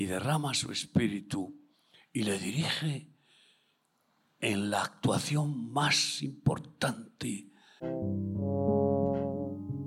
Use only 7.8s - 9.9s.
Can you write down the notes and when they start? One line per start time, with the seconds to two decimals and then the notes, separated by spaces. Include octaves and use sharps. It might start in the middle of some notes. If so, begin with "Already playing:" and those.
Already playing: C3 E3 G3 E4
8.01 G2
8.35 G2 C#3
8.68 G#3
9.01 F#3
9.35 D4
9.69 C#3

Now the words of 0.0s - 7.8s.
derrama su espíritu y le dirige en la actuación más importante,